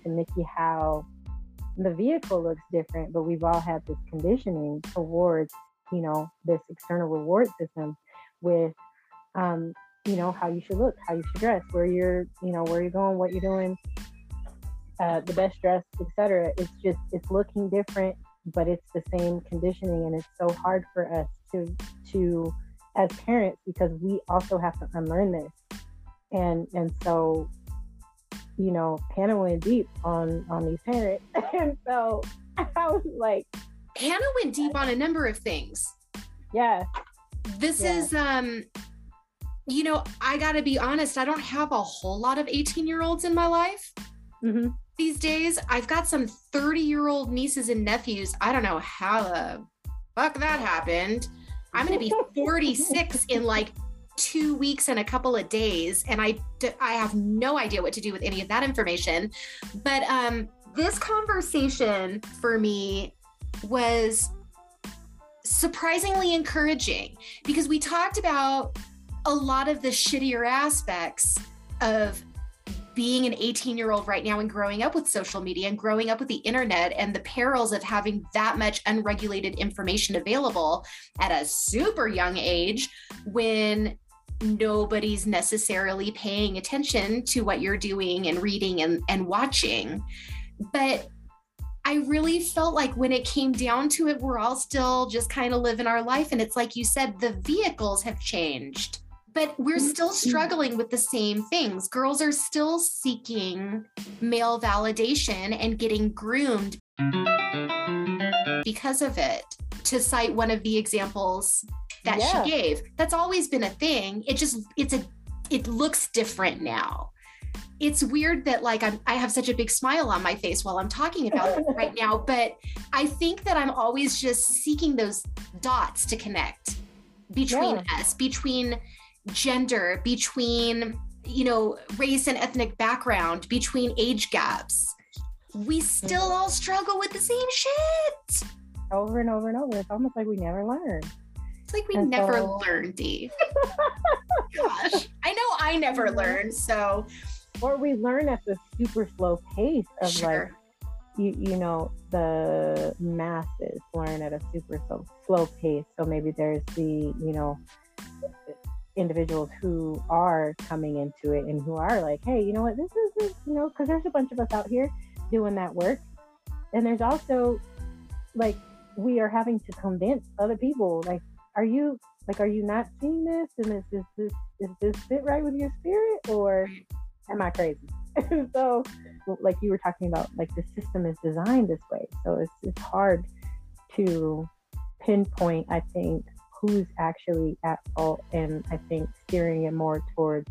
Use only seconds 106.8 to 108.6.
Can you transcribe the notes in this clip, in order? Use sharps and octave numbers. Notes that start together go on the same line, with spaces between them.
C#3
F#3
E5
G4
D3
E4
F3
F#3
G3
F5
D3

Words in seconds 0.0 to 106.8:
to Mickey how the vehicle looks different, but we've all had this conditioning towards, you know, this external reward system with um, you know, how you should look, how you should dress, where you're, you know, where you're going, what you're doing, uh, the best dress, etc. It's just it's looking different, but it's the same conditioning, and it's so hard for us to to as parents because we also have to unlearn this, and and so you know, Hannah went deep on on these parents, and so I was like, Hannah went deep on a number of things. yeah, This Yeah. is um you know, I got to be honest, I don't have a whole lot of 18-year-olds in my life. hmm these days. I've got some 30 year old nieces and nephews. I don't know how the fuck that happened. I'm going to be 46 in like two weeks and a couple of days. And I I have no idea what to do with any of that information. But um, this conversation for me was surprisingly encouraging because we talked about a lot of the shittier aspects of being an 18 year old right now and growing up with social media and growing up with the internet and the perils of having that much unregulated information available at a super young age when nobody's necessarily paying attention to what you're doing and reading and, and watching. But I really felt like when it came down to it, we're all still just kind of living our life. And it's like you said, the vehicles have changed but we're mm-hmm. still struggling with the same things. Girls are still seeking male validation and getting groomed